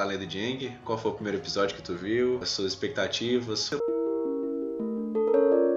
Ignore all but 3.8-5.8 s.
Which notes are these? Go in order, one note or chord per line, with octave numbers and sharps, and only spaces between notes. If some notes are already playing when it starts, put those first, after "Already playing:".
Already playing: A#4
E4
G4
C#4
E4
G4
A3
D4
A4
A#4
C#4 C#5
F4 D5